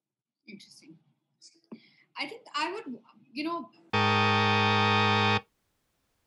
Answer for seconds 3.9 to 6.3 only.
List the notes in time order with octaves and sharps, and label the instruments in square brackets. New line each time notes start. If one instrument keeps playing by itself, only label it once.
[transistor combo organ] G#2 A#4 G5 A5 C#6 D#6